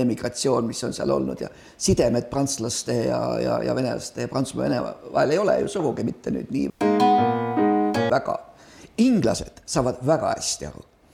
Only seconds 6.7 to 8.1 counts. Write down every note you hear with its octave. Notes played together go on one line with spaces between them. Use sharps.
G#3 A#3 D#4
B3
A#2
G#3 D#4
A#2 C#4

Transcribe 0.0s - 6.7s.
emigratsioon, mis on seal olnud ja sidemed prantslaste ja, ja, ja venelaste ja Prantsusmaa Vene vahel ei ole ju sugugi mitte nüüd nii